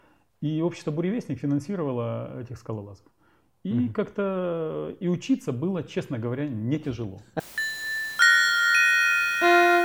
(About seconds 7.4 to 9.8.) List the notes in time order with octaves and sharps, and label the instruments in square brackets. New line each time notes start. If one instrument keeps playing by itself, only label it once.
[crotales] A6
F6 F#6 A#6
D#7
[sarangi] F4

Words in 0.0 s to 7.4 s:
И общество «Буревестник» финансировало этих скалолазов. И mm-hmm. как-то и учиться было, честно говоря, не тяжело.